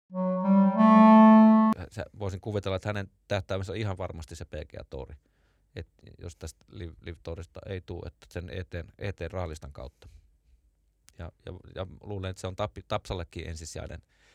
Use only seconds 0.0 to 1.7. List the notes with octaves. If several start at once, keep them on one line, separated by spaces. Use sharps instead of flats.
F#3
G3
A3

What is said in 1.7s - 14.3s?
se, voisin kuvitella, että hänen tähtäimessä on ihan varmasti se PGA-touri. Et jos tästä Liv, Liv ei tule, että sen eteen, eteen raalistan kautta. Ja, ja, ja luulen, että se on Tap, Tapsallekin ensisijainen